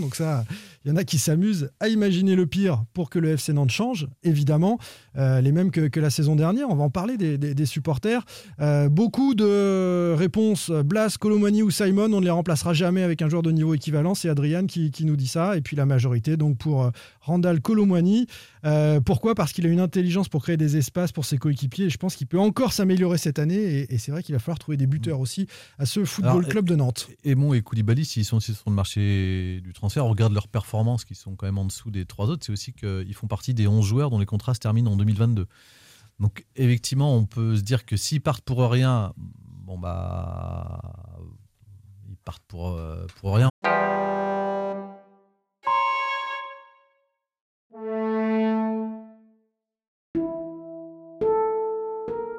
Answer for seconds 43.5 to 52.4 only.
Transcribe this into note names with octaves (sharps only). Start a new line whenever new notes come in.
E2 F3 G3 G4
C#5 A#5 C6
A3
E4
A4
A#4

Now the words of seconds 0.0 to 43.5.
Donc ça, il y en a qui s'amusent à imaginer le pire pour que le FC Nantes change, évidemment, euh, les mêmes que, que la saison dernière. On va en parler des, des- des supporters. Euh, beaucoup de réponses, Blas, Colomani ou Simon, on ne les remplacera jamais avec un joueur de niveau équivalent. C'est Adrian qui, qui nous dit ça. Et puis la majorité, donc pour euh, Randall Colomani. Euh, pourquoi? Parce qu'il a une intelligence pour créer des espaces pour ses coéquipiers. Et je pense qu'il peut encore s'améliorer cette année. Et, et c'est vrai qu'il va falloir trouver des buteurs aussi à ce Football Alors, Club de Nantes. Aymon et Koulibaly, s'ils sont aussi sur le marché du transfert, on regarde leurs performances qui sont quand même en dessous des trois autres, c'est aussi qu'ils font partie des 11 joueurs dont les contrats se terminent en 2022. Donc effectivement, on peut se dire que s'ils partent pour rien, bon bah ils partent pour, euh, pour rien.